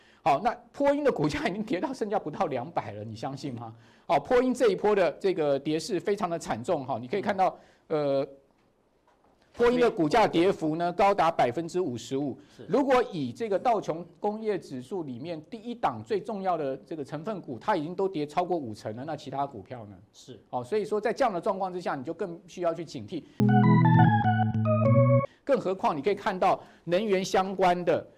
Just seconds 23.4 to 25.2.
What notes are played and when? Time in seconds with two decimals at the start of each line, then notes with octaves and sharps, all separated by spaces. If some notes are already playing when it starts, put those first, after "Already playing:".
Already playing: B2 G#3
23.49 F#5
23.63 E3 B5
23.85 A5
23.94 A2 F#5
24.04 G#5
24.24 A2 F#5
24.54 A2
24.65 D#5
24.85 B2 C#5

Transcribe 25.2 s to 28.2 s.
更何况你可以看到能源相关的。